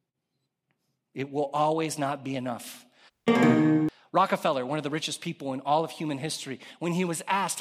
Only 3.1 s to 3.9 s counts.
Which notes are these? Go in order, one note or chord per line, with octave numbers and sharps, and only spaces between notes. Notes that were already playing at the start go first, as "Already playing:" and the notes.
A#3
B2
D#3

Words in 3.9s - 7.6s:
Rockefeller, one of the richest people in all of human history, when he was asked,